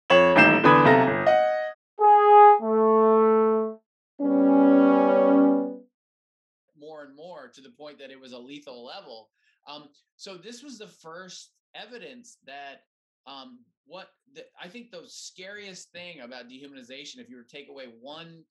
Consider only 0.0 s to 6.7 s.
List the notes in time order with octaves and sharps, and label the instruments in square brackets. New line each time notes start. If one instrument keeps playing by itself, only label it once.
[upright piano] F2 C#5 E7 F#7
D#1 A1 D#4 G6 C7 E7
E2 D3 B4 B5 D#6 G#6
B1 C3 A4 A#5 A#6
G1
D#5 F#5
[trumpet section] G#4
A3
[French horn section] G3 B3 C#4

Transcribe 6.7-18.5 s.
more and more to the point that it was a lethal level. Um, so this was the first evidence that um, what the, I think the scariest thing about dehumanization, if you were to take away one